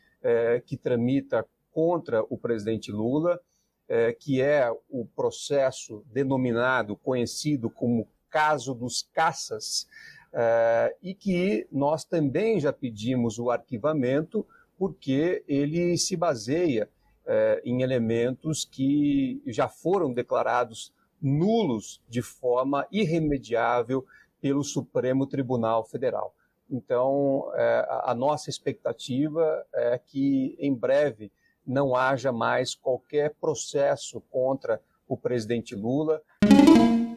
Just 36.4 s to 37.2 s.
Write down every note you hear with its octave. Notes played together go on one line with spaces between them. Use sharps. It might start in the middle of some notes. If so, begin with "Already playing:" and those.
G#3
C#4
D4
E4
A#3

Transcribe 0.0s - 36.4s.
é, que tramita contra o presidente Lula, é, que é o processo denominado, conhecido como caso dos caças, é, e que nós também já pedimos o arquivamento, porque ele se baseia é, em elementos que já foram declarados nulos de forma irremediável pelo Supremo Tribunal Federal. Então, é, a nossa expectativa é que, em breve, não haja mais qualquer processo contra o presidente Lula,